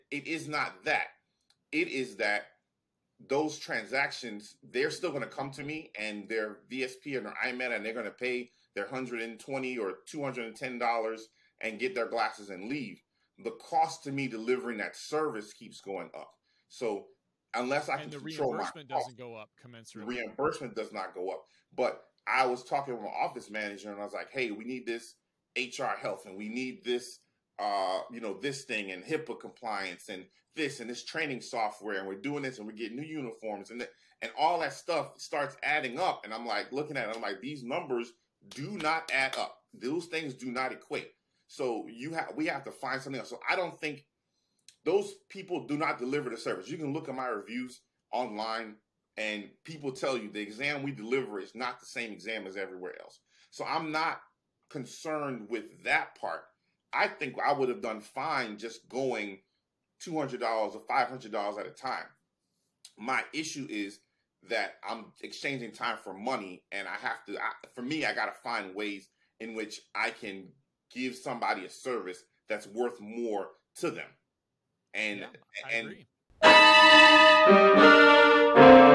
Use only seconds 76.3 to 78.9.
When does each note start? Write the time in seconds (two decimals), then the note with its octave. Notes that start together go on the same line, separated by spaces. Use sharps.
76.44 D#4 D#5 A5 B5
77.47 G3
77.77 D4 A#4
78.56 D3 A#3 C4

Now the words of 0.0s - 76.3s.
It is not that. It is that those transactions, they're still going to come to me and their VSP and their EyeMed, and they're going to pay their 120 or 210 dollars and get their glasses and leave. The cost to me delivering that service keeps going up. So unless I and can the control reimbursement my doesn't go up commensurate. Reimbursement does not go up. But I was talking with my office manager and I was like, "Hey, we need this HR health and we need this uh, you know, this thing and HIPAA compliance and this and this training software, and we're doing this and we're getting new uniforms and and all that stuff starts adding up. And I'm like looking at it, I'm like, these numbers do not add up. Those things do not equate. So you have we have to find something else. So I don't think those people do not deliver the service. You can look at my reviews online and people tell you the exam we deliver is not the same exam as everywhere else. So I'm not concerned with that part. I think I would have done fine just going $200 or $500 at a time. My issue is that I'm exchanging time for money, and I have to. I, for me, I got to find ways in which I can give somebody a service that's worth more to them, and yeah, and agree.